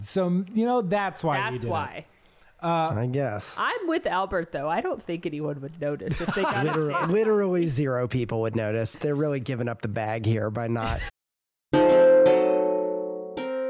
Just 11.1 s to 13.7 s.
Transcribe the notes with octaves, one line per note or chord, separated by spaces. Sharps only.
F3 G#3 D#4 C5
A3 C4
F#3 A4 D#5
C4 A#4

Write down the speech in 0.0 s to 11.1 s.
So, you know, that's why That's did it. Why. I guess. I'm with Albert, though. I don't think anyone would notice if they got Literally, literally zero people would notice. They're really giving up the bag here by not.